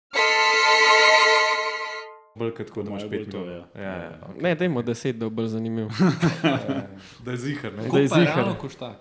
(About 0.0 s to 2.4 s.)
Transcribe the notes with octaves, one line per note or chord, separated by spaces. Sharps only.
A4 D#5 C6 F6 B6 C#7